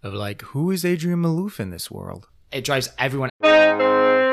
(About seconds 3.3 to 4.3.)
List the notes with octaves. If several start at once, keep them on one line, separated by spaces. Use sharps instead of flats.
G#2 G#3 C4 D#4
C4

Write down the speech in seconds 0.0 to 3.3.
of like, who is Adrienne Maloof in this world? It drives everyone